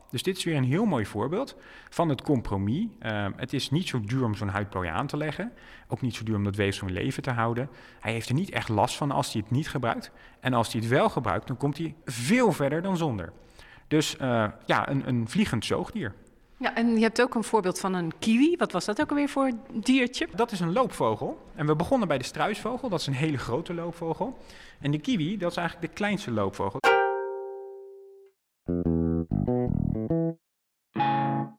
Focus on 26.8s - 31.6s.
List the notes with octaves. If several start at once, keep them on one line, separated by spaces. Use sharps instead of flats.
G4 A#4 C5 G5
F2
E2
G1
B2
D#1
A2
E3
A2 C#3 G#5